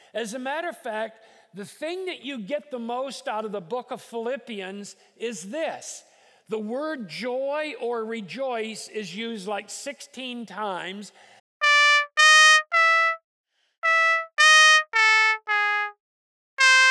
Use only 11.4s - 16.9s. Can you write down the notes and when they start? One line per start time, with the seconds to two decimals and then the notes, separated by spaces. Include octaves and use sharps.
11.62 D5
12.18 D#5
12.73 E5
13.83 E5
14.39 D#5
14.94 A4
15.49 G#4
16.59 C5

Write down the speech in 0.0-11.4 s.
As a matter of fact, the thing that you get the most out of the book of Philippians is this the word joy or rejoice is used like 16 times,